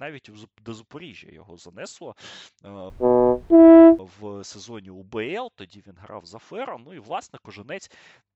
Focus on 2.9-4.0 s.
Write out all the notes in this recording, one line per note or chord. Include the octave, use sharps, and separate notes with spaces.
B2
E4